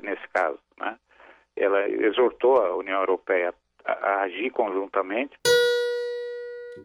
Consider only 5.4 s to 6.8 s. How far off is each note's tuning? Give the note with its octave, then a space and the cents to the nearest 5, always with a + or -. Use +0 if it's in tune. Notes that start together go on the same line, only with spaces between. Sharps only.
B4 -40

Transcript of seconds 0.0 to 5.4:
nesse caso. Né? Ela exortou a União Europeia a, a agir conjuntamente